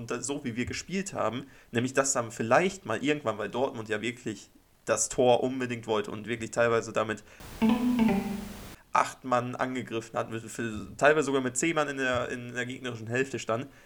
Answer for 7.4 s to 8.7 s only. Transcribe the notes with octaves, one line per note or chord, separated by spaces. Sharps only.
A3
B3
A3
G3